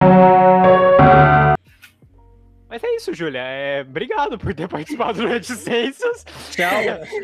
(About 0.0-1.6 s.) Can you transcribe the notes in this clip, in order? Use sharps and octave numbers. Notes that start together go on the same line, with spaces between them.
F#3
C#5
D2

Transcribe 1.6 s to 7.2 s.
Mas é isso, Júlia. É, obrigado por ter participado do Reticências. Tchau.